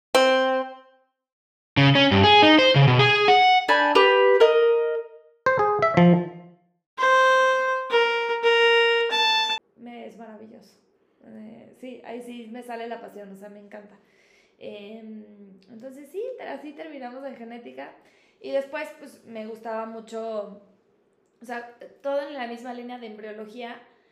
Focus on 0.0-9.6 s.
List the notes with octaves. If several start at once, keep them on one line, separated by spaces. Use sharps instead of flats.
C4
C#3
C#4
G2
G#4
D#4
C5
C#3
B2
G#4
F#5
D4 G#5 B5 G6
G4 B4
A#4 D#5
C5
G#4
E5
F3
C5
A#4
A#4
A5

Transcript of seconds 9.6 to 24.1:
me es maravilloso. Eh, sí, ahí sí me sale la pasión, o sea, me encanta. Em, entonces sí, así terminamos en genética. Y después, pues me gustaba mucho, o sea, todo en la misma línea de embriología.